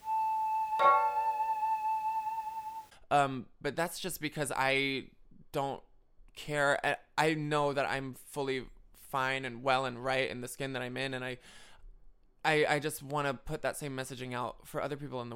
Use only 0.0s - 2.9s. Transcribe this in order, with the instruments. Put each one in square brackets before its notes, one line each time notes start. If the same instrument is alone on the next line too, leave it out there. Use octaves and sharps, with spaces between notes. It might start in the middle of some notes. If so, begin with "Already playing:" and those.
[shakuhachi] A5
[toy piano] B4 D5 G5 [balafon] C#5 C#6